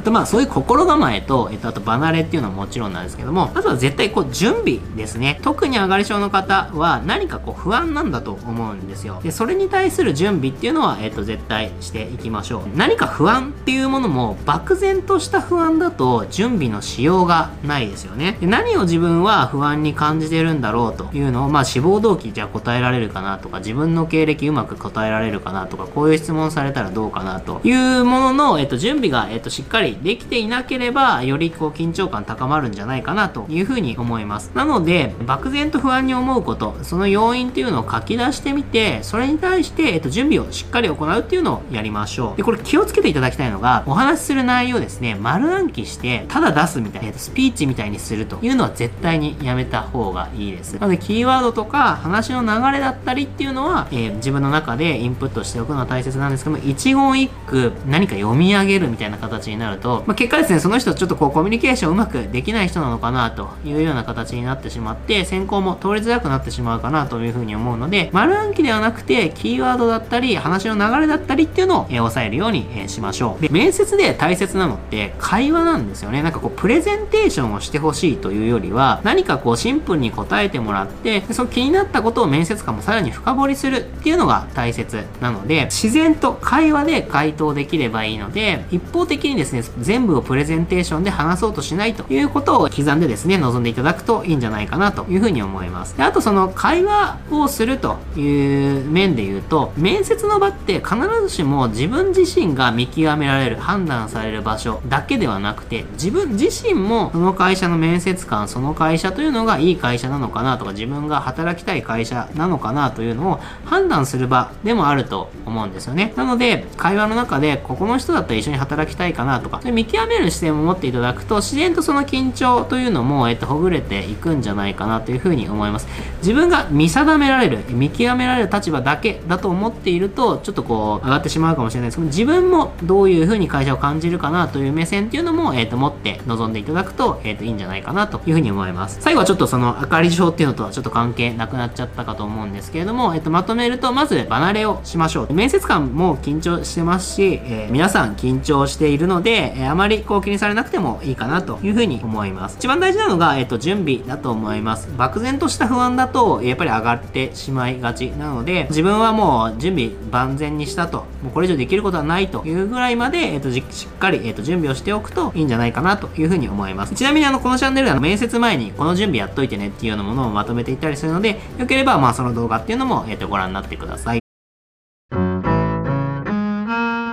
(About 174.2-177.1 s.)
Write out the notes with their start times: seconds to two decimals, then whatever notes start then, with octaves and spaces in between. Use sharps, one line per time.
175.11 F#2
175.43 A1 E3
175.84 C#3
176.25 G#3
176.67 A#3